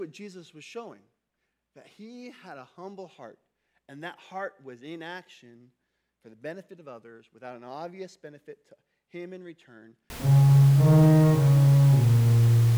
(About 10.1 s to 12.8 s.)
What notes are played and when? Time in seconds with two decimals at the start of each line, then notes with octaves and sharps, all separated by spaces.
10.20 C#3
10.79 D#3
11.37 C#3
11.94 A#2